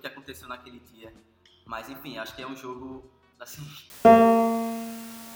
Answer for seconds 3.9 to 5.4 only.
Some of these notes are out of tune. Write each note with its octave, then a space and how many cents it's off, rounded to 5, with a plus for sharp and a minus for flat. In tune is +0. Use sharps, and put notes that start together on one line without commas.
A#3 -35